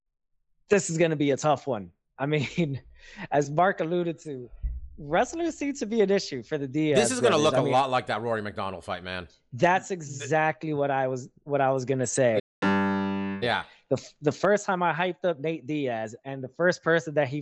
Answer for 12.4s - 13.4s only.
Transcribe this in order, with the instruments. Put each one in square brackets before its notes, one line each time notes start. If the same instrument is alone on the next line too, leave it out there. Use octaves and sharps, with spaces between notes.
[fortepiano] G2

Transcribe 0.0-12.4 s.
This is going to be a tough one. I mean, as Mark alluded to, wrestlers seem to be an issue for the Diaz. this is going to look I a mean, lot like that Rory MacDonald fight, man. That's exactly what I was what I was gonna say.